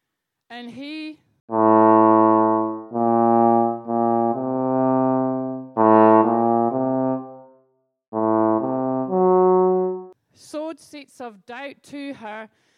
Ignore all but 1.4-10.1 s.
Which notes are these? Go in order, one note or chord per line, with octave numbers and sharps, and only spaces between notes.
A2
A#2
A#2
C3
A2
A#2
C3
A2
C3
F#3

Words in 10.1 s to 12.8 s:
sowed seeds of doubt to her.